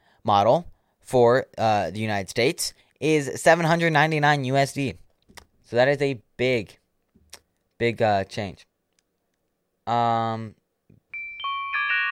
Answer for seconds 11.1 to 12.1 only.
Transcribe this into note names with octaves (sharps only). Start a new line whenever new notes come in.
D7
C#6 G7
D6 G#6 A6 D7 D#7
F#6 G#6 A#6 D7 E7 F7